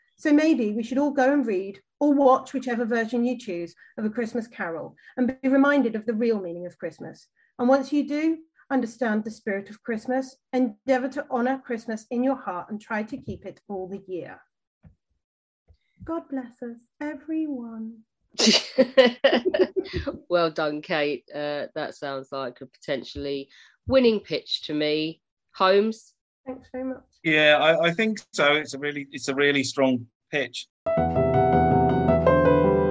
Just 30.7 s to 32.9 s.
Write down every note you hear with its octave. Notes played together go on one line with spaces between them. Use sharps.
E5
E2 F#5
C3 E5
C3 F#5
E2 F#5
C3 F#5
F#3 F#5
E2 E5
D3 C5
D3 B4
G3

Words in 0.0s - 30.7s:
So maybe we should all go and read or watch whichever version you choose of A Christmas Carol and be reminded of the real meaning of Christmas. And once you do, understand the spirit of Christmas, endeavor to honor Christmas in your heart and try to keep it all the year. God bless us, everyone. well done, Kate. Uh, that sounds like a potentially winning pitch to me. Holmes. Thanks very much. Yeah, I, I think so. It's a really, it's a really strong pitch.